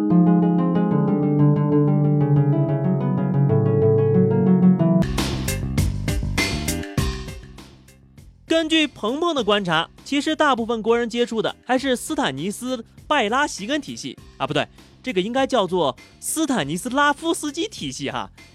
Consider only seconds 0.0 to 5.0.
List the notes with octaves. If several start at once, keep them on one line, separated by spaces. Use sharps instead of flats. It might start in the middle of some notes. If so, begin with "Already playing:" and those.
Already playing: G#3 D#4
F3
G#3
G#3
C4
G#3
D3
G3
G3
D3
D3
D3
G3
G3
C#3
C#3
E4
C#3
F#3
B3
C#3
C#3
A2
C#4
A2
C#4
F#3
A#3
F#3
F#3
E3